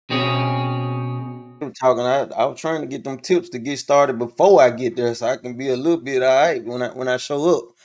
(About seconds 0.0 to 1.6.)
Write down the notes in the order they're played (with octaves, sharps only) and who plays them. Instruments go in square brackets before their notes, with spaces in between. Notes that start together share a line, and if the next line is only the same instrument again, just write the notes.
[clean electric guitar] B2 C4 C#4 G#4